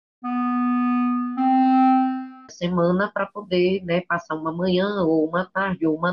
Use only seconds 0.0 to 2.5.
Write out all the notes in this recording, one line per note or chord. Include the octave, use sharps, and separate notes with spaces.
B3
C4